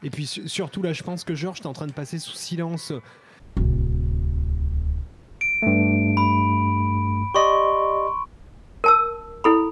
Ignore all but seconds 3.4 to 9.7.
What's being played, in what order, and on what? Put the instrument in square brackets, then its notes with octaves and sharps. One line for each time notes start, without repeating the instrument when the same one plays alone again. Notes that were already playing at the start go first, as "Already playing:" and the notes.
[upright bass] D1 C2
[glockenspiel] D7
[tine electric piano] G2 A3
[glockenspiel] B5
[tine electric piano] G4 D5 D#5 [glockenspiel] C6 C#6
[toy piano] A#4 A5 E6
E4 A4 B5